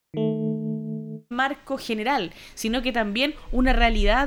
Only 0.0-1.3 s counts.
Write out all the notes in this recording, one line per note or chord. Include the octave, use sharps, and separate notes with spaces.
D#3 A3